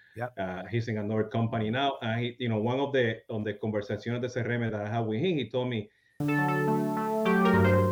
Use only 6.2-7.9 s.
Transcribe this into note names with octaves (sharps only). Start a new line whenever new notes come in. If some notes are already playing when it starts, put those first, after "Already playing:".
Already playing: D3
A4
F#3
A4
A3
A3
F#3 G4
A#4
G2
C5